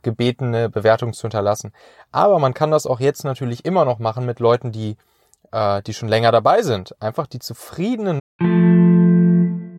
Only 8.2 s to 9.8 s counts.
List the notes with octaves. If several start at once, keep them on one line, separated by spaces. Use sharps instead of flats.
F3 A3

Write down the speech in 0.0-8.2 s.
gebeten, eine Bewertung zu hinterlassen. Aber man kann das auch jetzt natürlich immer noch machen mit Leuten, die, äh, die schon länger dabei sind. Einfach die zufriedenen